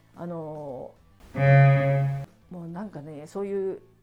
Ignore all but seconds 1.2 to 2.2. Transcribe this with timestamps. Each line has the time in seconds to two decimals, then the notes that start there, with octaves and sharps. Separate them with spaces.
1.36 C#3